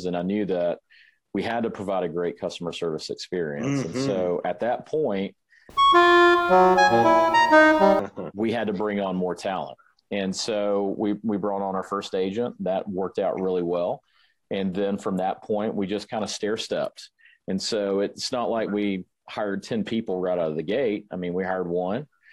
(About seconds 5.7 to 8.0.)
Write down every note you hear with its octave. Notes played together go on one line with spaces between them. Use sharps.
C#6
F4
F#3
G#5
A#2
E4
A#5
D#4
G3